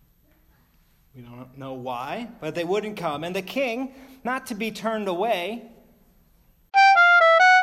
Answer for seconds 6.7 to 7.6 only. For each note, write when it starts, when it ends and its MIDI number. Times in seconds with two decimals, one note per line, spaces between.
6.76 6.91 79
6.97 7.18 77
7.21 7.35 76
7.40 7.58 78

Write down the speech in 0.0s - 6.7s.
We don't know why, but they wouldn't come. And the king, not to be turned away,